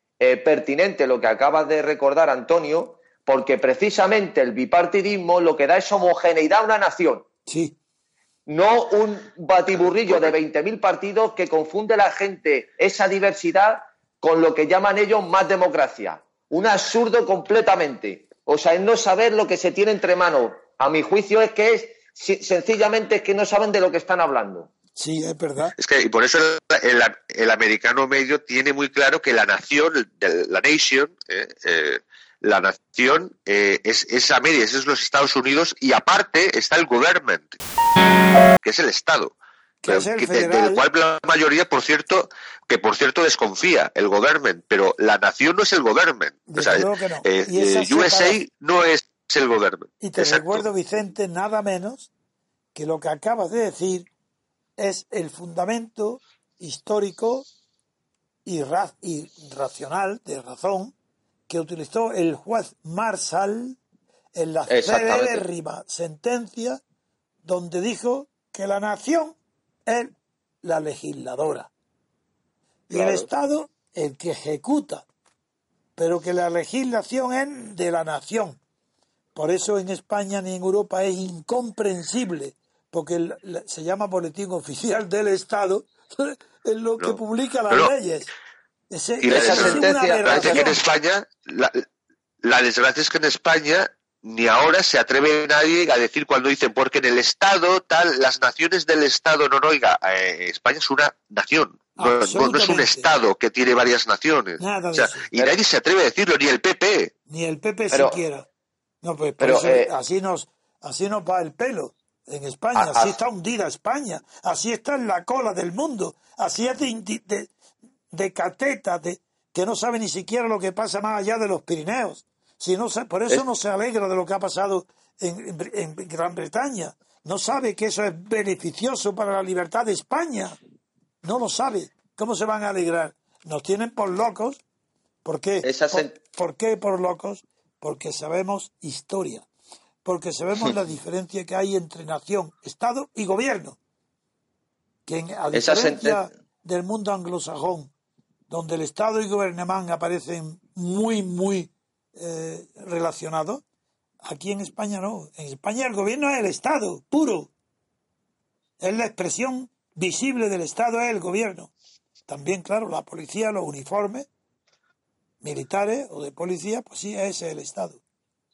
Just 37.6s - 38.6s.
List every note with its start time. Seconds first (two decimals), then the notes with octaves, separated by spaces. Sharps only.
37.78 A#5
37.96 F#3 G#3 C#4
38.34 C#5 E5 F5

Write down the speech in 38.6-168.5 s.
que es el Estado. del cual la mayoría, por cierto, que por cierto desconfía, el government, pero la nación no es el government. O sea, eh, eh, USA no es el government. Y te recuerdo, Vicente, nada menos que lo que acabas de decir es el fundamento histórico y, y racional, de razón, que utilizó el juez Marshall en la célérrima sentencia donde dijo que la nación es la legisladora. Y el Estado el que ejecuta, pero que la legislación es de la nación. Por eso en España ni en Europa es incomprensible, porque se llama boletín oficial del Estado, es lo que publica las leyes y la desgracia que en España, la, desgracia es que en España ni ahora se atreve nadie a decir cuando dicen porque en el Estado tal las naciones del Estado no, no oiga eh, España es una nación. No, es un Estado que tiene varias naciones. Y nadie se atreve a decirlo ni el PP ni el PP siquiera. No pues pero, eh, así nos así nos va el pelo en España. Así está hundida España. Así está en la cola del mundo. Así es de, de cateta, de, que no sabe ni siquiera lo que pasa más allá de los Pirineos. Si no, por eso no se alegra de lo que ha pasado en, Gran Bretaña. No sabe que eso es beneficioso para la libertad de España. No lo sabe. ¿Cómo se van a alegrar? Nos tienen por locos. ¿Por qué? ¿Por, qué por locos? Porque sabemos historia. Porque sabemos la diferencia que hay entre nación, Estado y gobierno. Que a diferencia del mundo anglosajón, donde el Estado y gobernamán aparecen muy, muy eh, relacionados, aquí en España no. En España el gobierno es el Estado, puro. Es la expresión visible del Estado, es el gobierno. También, claro, la policía, los uniformes militares o de policía, pues sí, ese es el Estado.